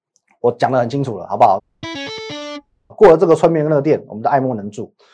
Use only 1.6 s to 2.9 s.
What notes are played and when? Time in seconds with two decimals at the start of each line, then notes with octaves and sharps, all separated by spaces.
1.84 E4
1.95 C#4
2.07 A4
2.18 A4
2.30 D4